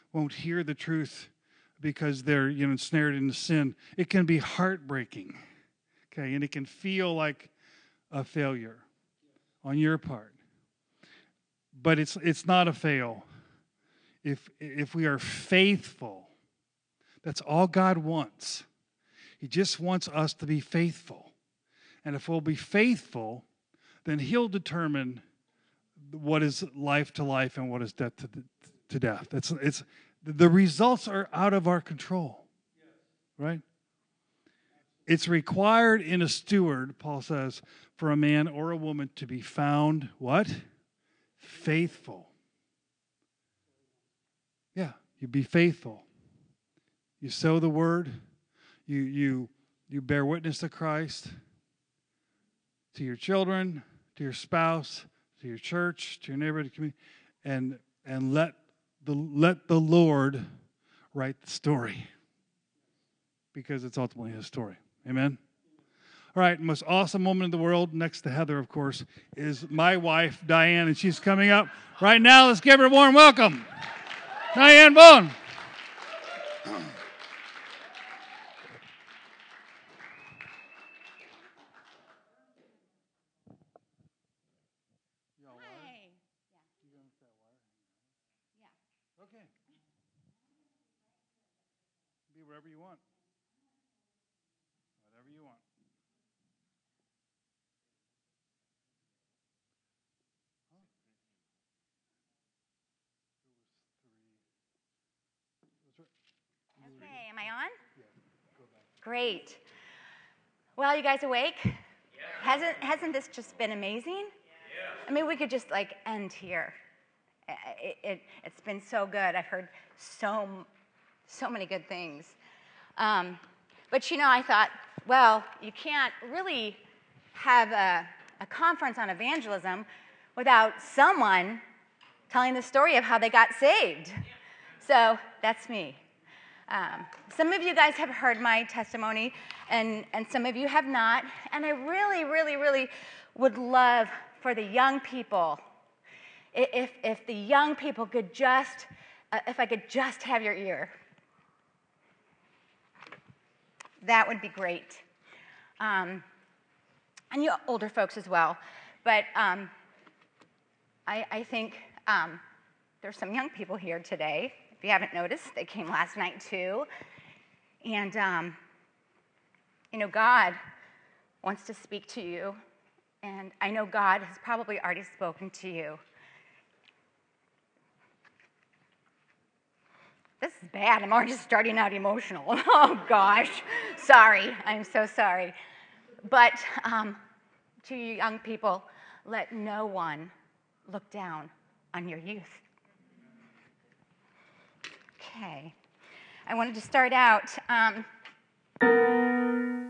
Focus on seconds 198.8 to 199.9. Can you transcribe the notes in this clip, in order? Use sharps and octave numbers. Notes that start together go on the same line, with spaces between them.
B3 A#4 A6 A#6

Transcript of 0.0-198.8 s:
won't hear the truth because they're you know ensnared into sin. It can be heartbreaking. Okay, and it can feel like a failure on your part but it's it's not a fail if if we are faithful That's all God wants. He just wants us to be faithful. And if we'll be faithful, then He'll determine what is life to life and what is death to, to death. It's, it's, the results are out of our control, right? It's required in a steward, Paul says, for a man or a woman to be found what? Faithful. Yeah, you be faithful. You sow the word, you you you bear witness to Christ to your children, to your spouse, to your church, to your neighborhood community, and and let the let the Lord write the story. Because it's ultimately his story. Amen. All right, most awesome woman in the world, next to Heather, of course, is my wife, Diane, and she's coming up right now. Let's give her a warm welcome. Diane Bone. Okay. Be wherever you want. Whatever you want. Okay, am I on? Great. Well, you guys awake? Yeah. Hasn't hasn't this just been amazing? Yeah. I mean, we could just like end here. It, it, has been so good. I've heard so so many good things. Um, but you know, I thought, well, you can't really have a, a conference on evangelism without someone telling the story of how they got saved. So that's me. Um, some of you guys have heard my testimony, and, and some of you have not. And I really, really, really would love for the young people, if, if the young people could just, uh, if I could just have your ear. That would be great. Um, and you older folks as well. But um, I, I, think um, there's some young people here today if you haven't noticed, they came last night too. And, um, you know, God wants to speak to you. And I know God has probably already spoken to you. This is bad. I'm already starting out emotional. oh, gosh. Sorry. I'm so sorry. But um, to you young people, let no one look down on your youth. Okay. I wanted to start out um,